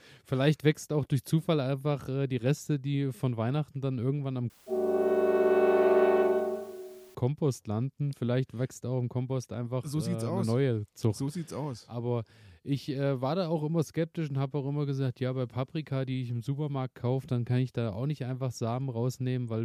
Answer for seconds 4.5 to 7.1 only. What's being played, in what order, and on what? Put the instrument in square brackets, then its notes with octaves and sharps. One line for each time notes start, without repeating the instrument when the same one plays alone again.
[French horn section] G2 A3 F#4 G4 D#5